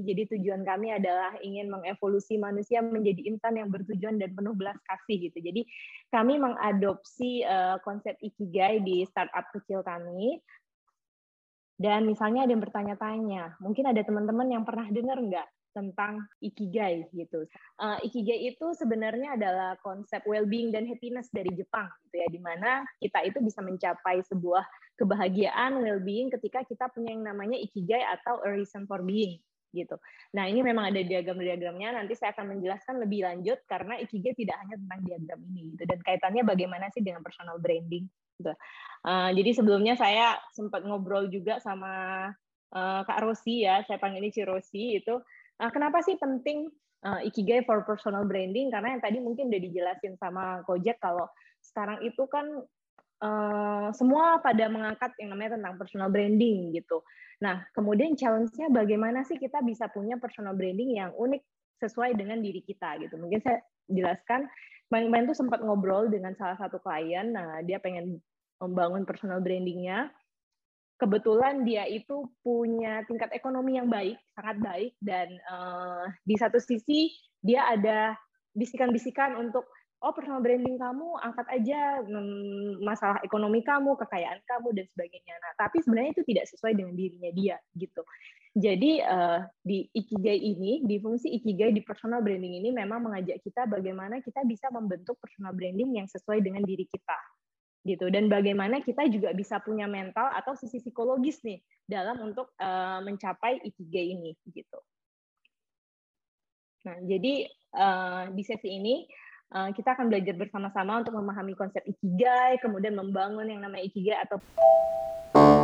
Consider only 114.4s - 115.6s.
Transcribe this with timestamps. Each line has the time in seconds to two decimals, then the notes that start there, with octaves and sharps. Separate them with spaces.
114.58 E5 G5
115.35 D2 D3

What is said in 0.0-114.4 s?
Jadi tujuan kami adalah ingin mengevolusi manusia menjadi insan yang bertujuan dan penuh belas kasih gitu. Jadi kami mengadopsi uh, konsep ikigai di startup kecil kami. Dan misalnya ada yang bertanya-tanya, mungkin ada teman-teman yang pernah dengar nggak tentang ikigai gitu. Uh, ikigai itu sebenarnya adalah konsep well-being dan happiness dari Jepang gitu ya, di mana kita itu bisa mencapai sebuah kebahagiaan well-being ketika kita punya yang namanya ikigai atau a reason for being gitu. Nah ini memang ada diagram-diagramnya. Nanti saya akan menjelaskan lebih lanjut karena ikigai tidak hanya tentang diagram ini gitu dan kaitannya bagaimana sih dengan personal branding. Gitu. Uh, jadi sebelumnya saya sempat ngobrol juga sama uh, Kak Rosi ya, saya panggil ini Cirosi itu Nah, kenapa sih penting uh, ikigai for personal branding? Karena yang tadi mungkin udah dijelasin sama Kojek kalau sekarang itu kan uh, semua pada mengangkat yang namanya tentang personal branding gitu. Nah, kemudian challenge-nya bagaimana sih kita bisa punya personal branding yang unik sesuai dengan diri kita gitu. Mungkin saya jelaskan, kemarin tuh sempat ngobrol dengan salah satu klien, nah dia pengen membangun personal brandingnya, kebetulan dia itu punya tingkat ekonomi yang baik, sangat baik, dan uh, di satu sisi dia ada bisikan-bisikan untuk oh personal branding kamu angkat aja mm, masalah ekonomi kamu, kekayaan kamu dan sebagainya. Nah, tapi sebenarnya itu tidak sesuai dengan dirinya dia gitu. Jadi uh, di ikigai ini, di fungsi ikigai di personal branding ini memang mengajak kita bagaimana kita bisa membentuk personal branding yang sesuai dengan diri kita gitu dan bagaimana kita juga bisa punya mental atau sisi psikologis nih dalam untuk uh, mencapai ikigai ini gitu. Nah, jadi uh, di sesi ini uh, kita akan belajar bersama-sama untuk memahami konsep ikigai, kemudian membangun yang namanya ikigai atau